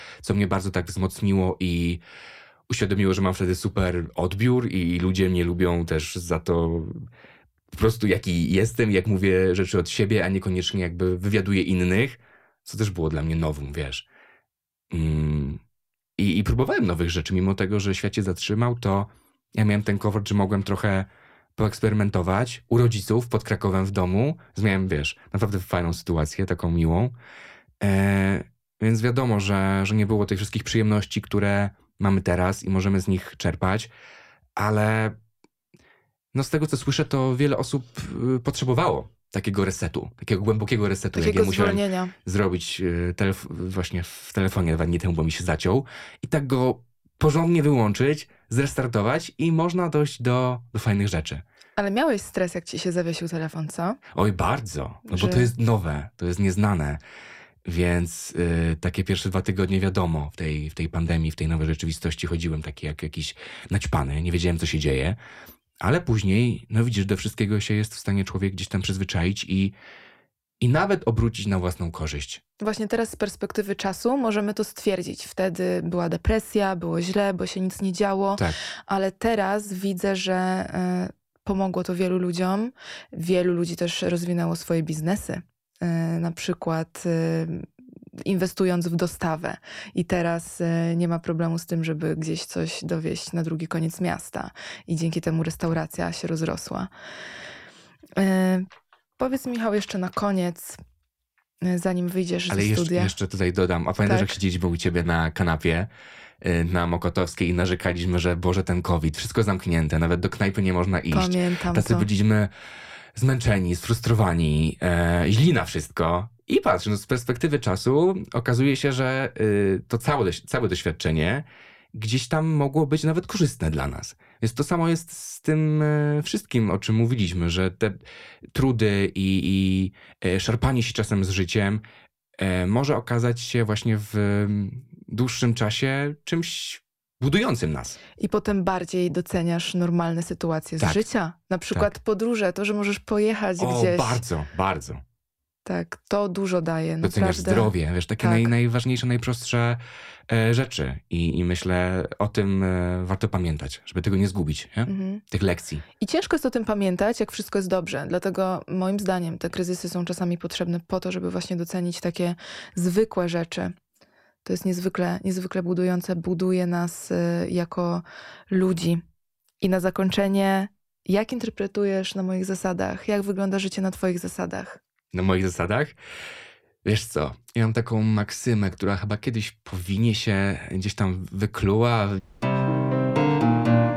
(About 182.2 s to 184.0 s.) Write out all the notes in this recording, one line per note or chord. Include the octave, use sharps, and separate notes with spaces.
C3 G3
D#3
C4
D3 A#3
A#2 D#3
A#2 D4